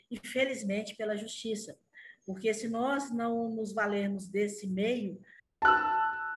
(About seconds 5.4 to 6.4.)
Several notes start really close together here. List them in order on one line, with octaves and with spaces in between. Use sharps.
A5 F#6 E6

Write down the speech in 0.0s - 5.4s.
Infelizmente pela justiça, porque se nós não nos valermos desse meio,